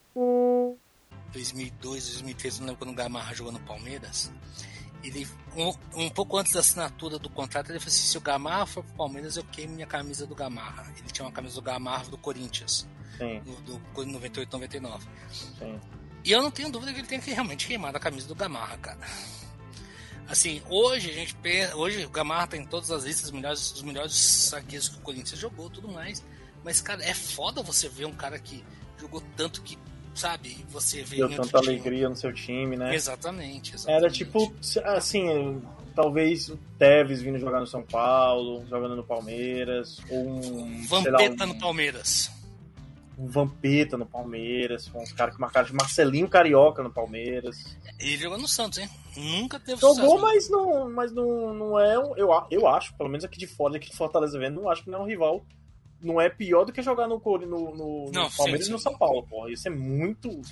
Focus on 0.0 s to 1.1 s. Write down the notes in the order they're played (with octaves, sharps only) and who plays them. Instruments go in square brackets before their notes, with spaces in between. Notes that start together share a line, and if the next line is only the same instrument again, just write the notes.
[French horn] B3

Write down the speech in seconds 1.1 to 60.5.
2002, 2003, não lembro quando o Gamarra jogou no Palmeiras. Ele, um, um pouco antes da assinatura do contrato, ele falou assim: se o Gamarra for pro Palmeiras, eu queimo minha camisa do Gamarra. Ele tinha uma camisa do Gamarra do Corinthians, Sim, do, do 98, 99. sim. E eu não tenho dúvida que ele tem que realmente queimar a camisa do Gamarra, cara. Assim, hoje a gente pensa, hoje o Gamarra tá em todas as listas melhores, dos melhores zagueiros que o Corinthians jogou, tudo mais. Mas, cara, é foda você ver um cara que jogou tanto que, sabe, você vê Deu tanta time. alegria no seu time, né? Exatamente, exatamente. Era tipo, assim, talvez o Tevez vindo jogar no São Paulo, jogando no Palmeiras, ou um. sei lá, Vampeta um- no Palmeiras. um Vampeta no Palmeiras, uns caras que marcaram de Marcelinho Carioca no Palmeiras. Ele jogou no Santos, hein? Nunca teve Jogou, sucesso. mas não, mas não, não é. um- Eu, eu acho, pelo menos aqui de fora, aqui de Fortaleza vendo, não acho que não é um rival. Não é pior do que jogar no, no, no, Não, Palmeiras sim. e no São Paulo, porra. Isso é muito.